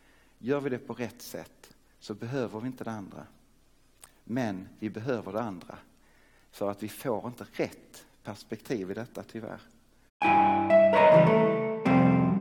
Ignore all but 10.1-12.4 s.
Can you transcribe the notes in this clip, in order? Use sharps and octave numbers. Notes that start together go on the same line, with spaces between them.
G2 E4 G5 G#5
E5
A#4 B4 C#5 D#5 A#5
C#2 E3 G3
A3
C2 F2 C3 G3 C4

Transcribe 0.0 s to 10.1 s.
Gör vi det på rätt sätt så behöver vi inte det andra. Men vi behöver det andra för att vi får inte rätt perspektiv i detta tyvärr.